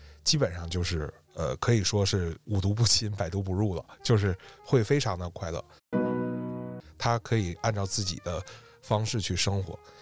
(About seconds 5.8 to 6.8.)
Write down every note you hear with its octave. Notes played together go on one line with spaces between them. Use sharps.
B2 F#3 B3 D#4 B4